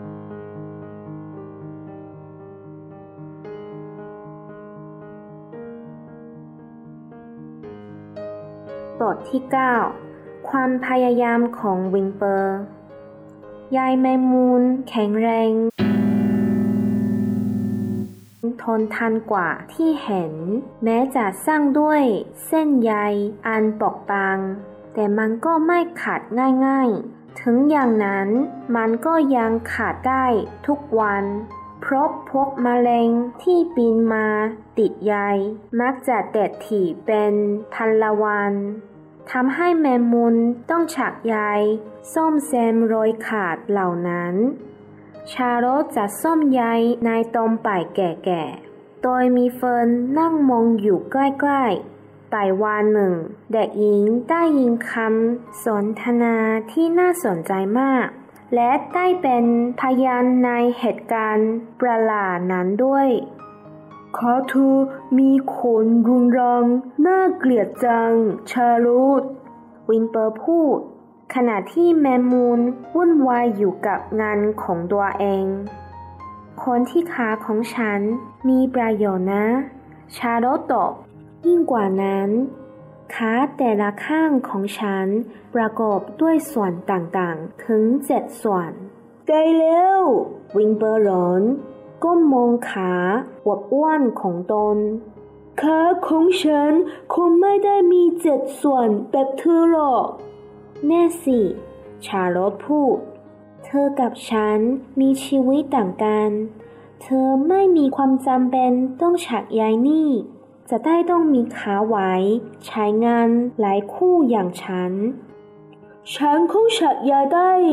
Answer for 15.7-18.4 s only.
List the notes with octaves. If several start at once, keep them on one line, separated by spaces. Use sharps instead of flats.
G#2 B2 F#3 G3